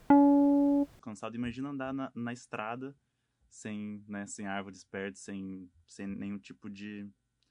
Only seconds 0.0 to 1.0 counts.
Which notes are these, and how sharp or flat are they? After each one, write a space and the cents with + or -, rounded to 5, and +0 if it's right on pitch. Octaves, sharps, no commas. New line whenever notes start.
C#4 +40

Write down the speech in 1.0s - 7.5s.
cansado. Imagina andar na, na estrada sem, né, sem árvores perto, sem, sem nenhum tipo de.